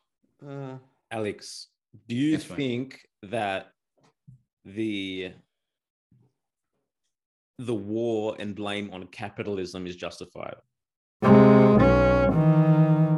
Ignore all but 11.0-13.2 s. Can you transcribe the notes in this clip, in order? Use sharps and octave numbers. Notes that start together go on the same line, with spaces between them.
C3 G#3
B1 C#4
D#3 E3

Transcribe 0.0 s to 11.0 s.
Uh, Alex, do you Yes, mate. think that the the war and blame on capitalism is justified